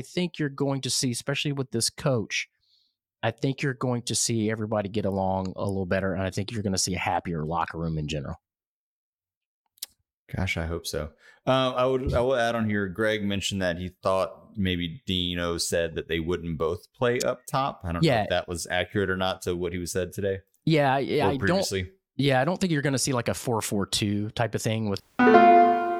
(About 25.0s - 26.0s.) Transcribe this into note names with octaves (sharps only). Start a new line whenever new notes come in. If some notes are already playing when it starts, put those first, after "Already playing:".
B3
A3
F4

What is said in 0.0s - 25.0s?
I think you're going to see, especially with this coach, I think you're going to see everybody get along a little better, and I think you're going to see a happier locker room in general. Gosh, I hope so. Uh, I would. I will add on here. Greg mentioned that he thought maybe Dino said that they wouldn't both play up top. I don't yeah. know if that was accurate or not to what he was said today. Yeah, yeah. I previously. don't. Yeah, I don't think you're going to see like a four-four-two type of thing with